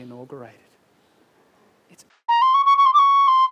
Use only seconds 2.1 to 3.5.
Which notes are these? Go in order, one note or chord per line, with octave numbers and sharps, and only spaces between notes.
A#5
C6
C#6
C#6
C#6
C6
D6
C#6
C6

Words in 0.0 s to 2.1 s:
inaugurated. It's